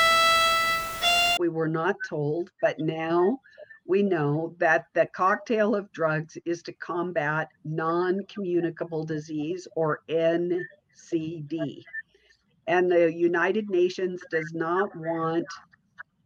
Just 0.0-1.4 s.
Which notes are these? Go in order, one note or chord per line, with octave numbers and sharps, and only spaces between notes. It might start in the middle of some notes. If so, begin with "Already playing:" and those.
Already playing: E5
F5